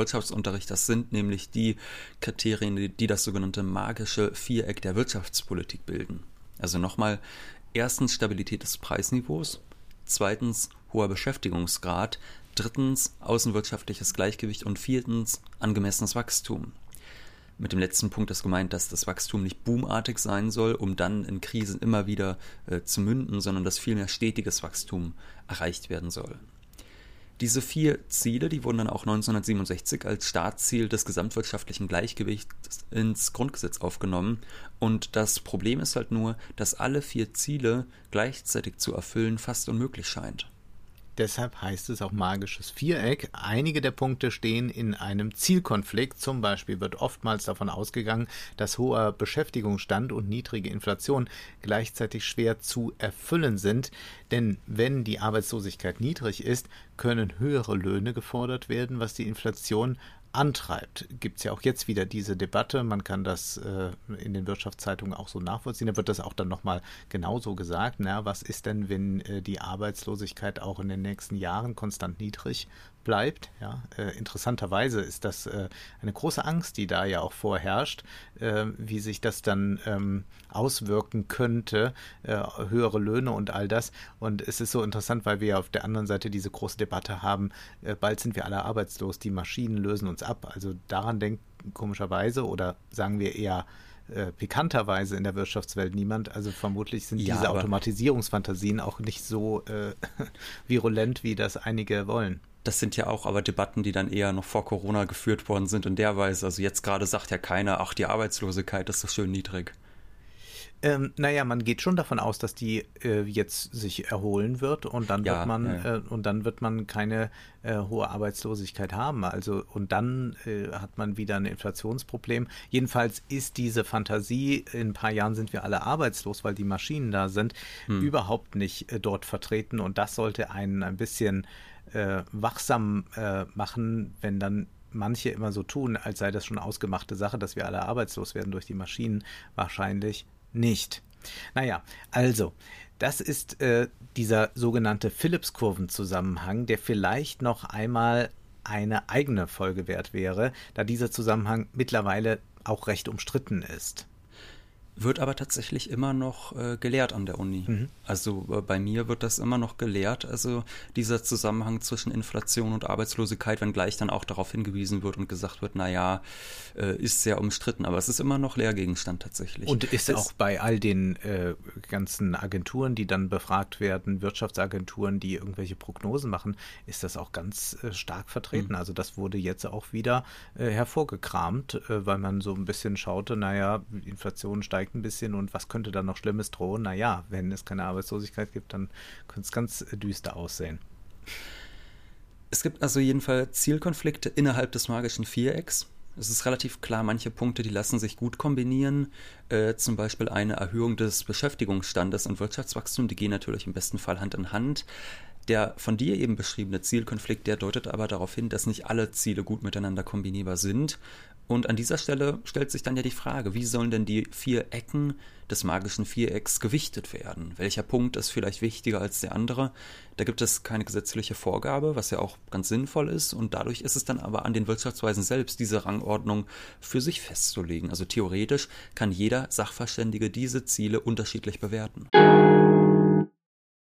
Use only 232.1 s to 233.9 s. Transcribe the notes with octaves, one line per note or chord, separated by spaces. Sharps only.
G2 D#3 B3 F#4 G#4